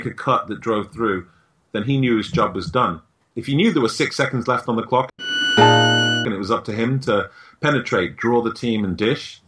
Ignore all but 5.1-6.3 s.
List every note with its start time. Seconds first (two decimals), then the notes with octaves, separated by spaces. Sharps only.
5.24 F#6
5.57 A#2 D#4 G#4 A5